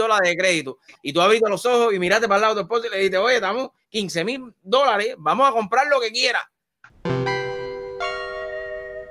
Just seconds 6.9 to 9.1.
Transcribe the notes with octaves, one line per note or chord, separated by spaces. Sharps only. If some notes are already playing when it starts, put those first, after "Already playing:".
C3 F3 G4 B4
G5 B5 C7
D#5 F5 C#6 F6